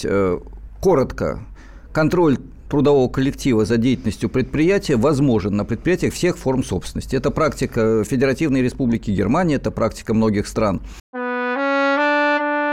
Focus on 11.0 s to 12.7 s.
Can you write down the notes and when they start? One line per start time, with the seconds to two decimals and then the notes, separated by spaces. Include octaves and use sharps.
11.15 B3
11.56 C#4
11.97 D4
12.39 D4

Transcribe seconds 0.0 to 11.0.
Э, коротко, контроль трудового коллектива за деятельностью предприятия возможен на предприятиях всех форм собственности. Это практика Федеративной Республики Германии, это практика многих стран